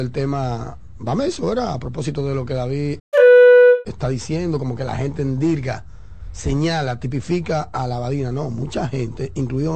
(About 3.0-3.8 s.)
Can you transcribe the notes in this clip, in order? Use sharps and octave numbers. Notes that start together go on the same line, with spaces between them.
D5
B4